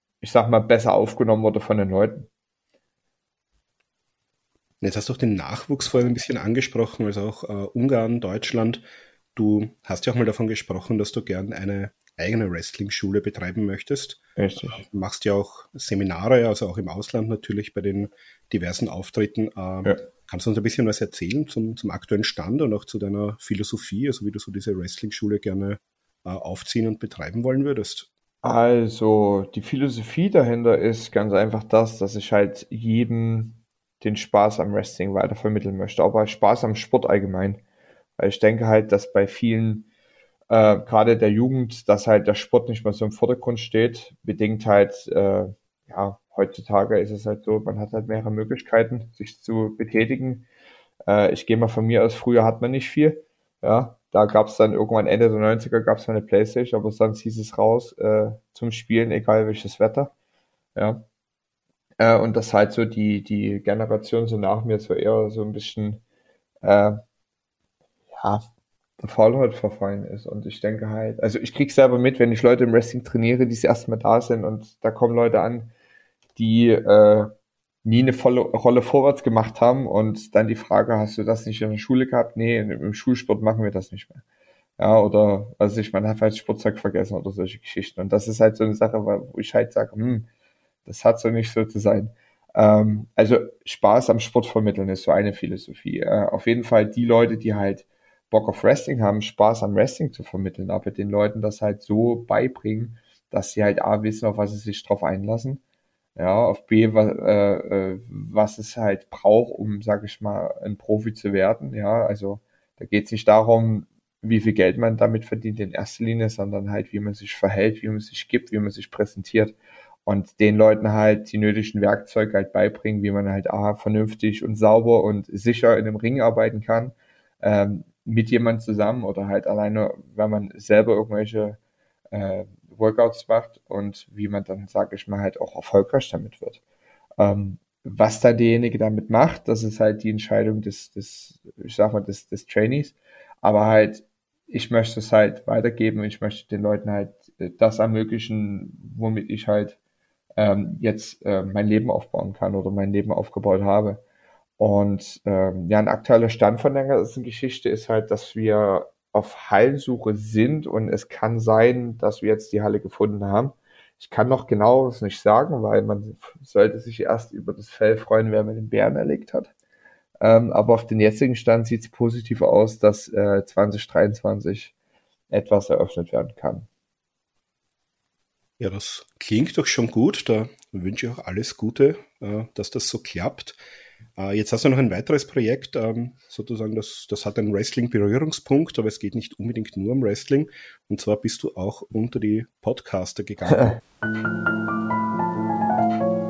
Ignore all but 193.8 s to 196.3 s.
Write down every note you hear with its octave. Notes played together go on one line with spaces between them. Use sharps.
A2 F#6
F3 F6
A2 F6
A2 D6
A2 B5
F3
A5
A2
G#5
A2
G#5
F#5
A2 F5
F3 C#5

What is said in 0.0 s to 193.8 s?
ich sag mal, besser aufgenommen wurde von den Leuten. Jetzt hast du auch den Nachwuchs vorhin ein bisschen angesprochen, also auch äh, Ungarn, Deutschland. Du hast ja auch mal davon gesprochen, dass du gern eine eigene Wrestling-Schule betreiben möchtest. Richtig. Du machst ja auch Seminare, also auch im Ausland natürlich bei den diversen Auftritten. Ähm, ja. Kannst du uns ein bisschen was erzählen zum, zum aktuellen Stand und auch zu deiner Philosophie, also wie du so diese Wrestling-Schule gerne äh, aufziehen und betreiben wollen würdest? Also die Philosophie dahinter ist ganz einfach das, dass ich halt jedem den Spaß am Wrestling weitervermitteln möchte, aber Spaß am Sport allgemein. Weil ich denke halt, dass bei vielen, äh, gerade der Jugend, dass halt der Sport nicht mehr so im Vordergrund steht, bedingt halt, äh, ja, heutzutage ist es halt so, man hat halt mehrere Möglichkeiten, sich zu betätigen. Äh, ich gehe mal von mir aus, früher hat man nicht viel. Ja, da gab es dann irgendwann Ende der 90er gab es eine Playstation, aber sonst hieß es raus äh, zum Spielen, egal welches Wetter. Ja. Äh, und das halt so die, die Generation so nach mir so eher so ein bisschen äh, ja, Faulheit verfallen ist. Und ich denke halt, also ich krieg selber mit, wenn ich Leute im Wrestling trainiere, die das erste Mal da sind und da kommen Leute an, die äh, nie eine volle Rolle vorwärts gemacht haben und dann die Frage, hast du das nicht in der Schule gehabt? Nee, im Schulsport machen wir das nicht mehr. Ja, oder, also ich meine, hat halt Sportzeug vergessen oder solche Geschichten. Und das ist halt so eine Sache, wo ich halt sage, hm, das hat so nicht so zu sein. Ähm, also Spaß am Sport vermitteln ist so eine Philosophie. Äh, auf jeden Fall die Leute, die halt Bock auf Wrestling haben, Spaß am Wrestling zu vermitteln, aber den Leuten das halt so beibringen, dass sie halt A wissen, auf was sie sich drauf einlassen ja, auf B, was, äh, äh, was es halt braucht, um, sag ich mal, ein Profi zu werden. Ja, also da geht es nicht darum, wie viel Geld man damit verdient in erster Linie, sondern halt, wie man sich verhält, wie man sich gibt, wie man sich präsentiert und den Leuten halt die nötigen Werkzeuge halt beibringen, wie man halt ah, vernünftig und sauber und sicher in einem Ring arbeiten kann, ähm, mit jemand zusammen oder halt alleine, wenn man selber irgendwelche äh, Workouts macht und wie man dann, sage ich mal, halt auch erfolgreich damit wird. Ähm, was da derjenige damit macht, das ist halt die Entscheidung des, des ich sag mal, des, des Trainees. Aber halt, ich möchte es halt weitergeben und ich möchte den Leuten halt äh, das ermöglichen, womit ich halt ähm, jetzt äh, mein Leben aufbauen kann oder mein Leben aufgebaut habe. Und ähm, ja, ein aktueller Stand von der ganzen Geschichte ist halt, dass wir auf Hallensuche sind und es kann sein, dass wir jetzt die Halle gefunden haben. Ich kann noch genaueres nicht sagen, weil man sollte sich erst über das Fell freuen, wer mit den Bären erlegt hat. Ähm, aber auf den jetzigen Stand sieht es positiv aus, dass äh, 2023 etwas eröffnet werden kann. Ja, das klingt doch schon gut. Da wünsche ich auch alles Gute, äh, dass das so klappt. Äh, jetzt hast du noch ein weiteres Projekt, ähm, sozusagen, das, das hat einen Wrestling-Berührungspunkt, aber es geht nicht unbedingt nur um Wrestling. Und zwar bist du auch unter die Podcaster gegangen.